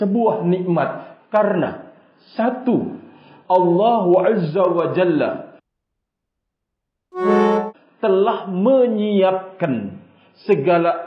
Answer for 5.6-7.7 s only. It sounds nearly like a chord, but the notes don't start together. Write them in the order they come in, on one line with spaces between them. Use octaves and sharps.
F#4 F#3 G#3 A4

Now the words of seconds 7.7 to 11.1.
telah menyiapkan segala